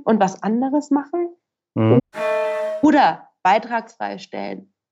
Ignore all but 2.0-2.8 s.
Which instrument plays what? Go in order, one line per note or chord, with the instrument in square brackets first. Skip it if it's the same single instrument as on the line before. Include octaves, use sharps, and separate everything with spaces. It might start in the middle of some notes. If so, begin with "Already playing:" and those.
[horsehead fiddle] A3 [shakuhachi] D#5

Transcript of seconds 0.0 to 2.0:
und was anderes machen mhm.